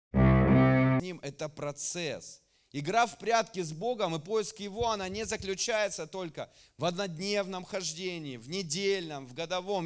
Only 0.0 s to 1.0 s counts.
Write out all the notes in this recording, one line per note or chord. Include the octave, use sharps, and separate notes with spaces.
C2
C3